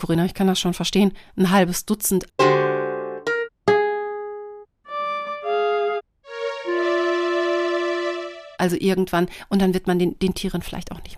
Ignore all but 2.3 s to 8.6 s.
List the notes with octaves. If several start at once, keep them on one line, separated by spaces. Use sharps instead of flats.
D3 G#3 F#4 G4 C5
A#4
G#4
D5 D6
G#4 F5
A#4 C#5
F4 D5 E5